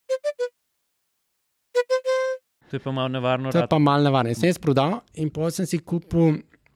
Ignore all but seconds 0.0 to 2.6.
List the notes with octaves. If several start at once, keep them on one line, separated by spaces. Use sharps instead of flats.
C5
D5
B4
B4
C5
C5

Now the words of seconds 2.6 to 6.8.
To je pa malo nevarno. To je rad. pa mal nevaren. In sem jaz prodal in potem sem si kupil,